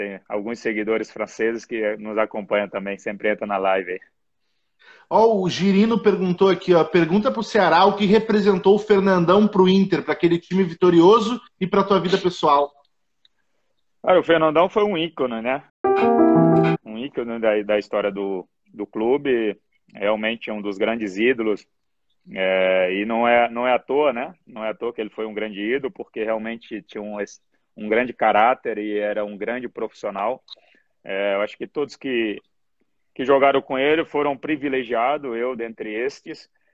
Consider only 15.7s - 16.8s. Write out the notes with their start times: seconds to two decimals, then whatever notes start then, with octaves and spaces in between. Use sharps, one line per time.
15.84 G4
16.02 A#3
16.18 E4
16.35 E3
16.52 G4